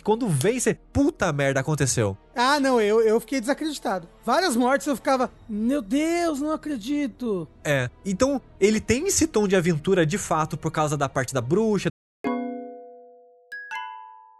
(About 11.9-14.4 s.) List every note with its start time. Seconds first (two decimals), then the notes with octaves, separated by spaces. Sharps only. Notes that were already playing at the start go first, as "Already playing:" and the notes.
12.24 B3 C#4 G#4 B4 F5
13.52 G#6
13.71 A5 B5 F#6 G#6 C7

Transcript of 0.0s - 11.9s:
quando vem, você, puta merda, aconteceu. Ah, não, eu, eu fiquei desacreditado. Várias mortes eu ficava, meu Deus, não acredito. É. Então, ele tem esse tom de aventura de fato por causa da parte da bruxa,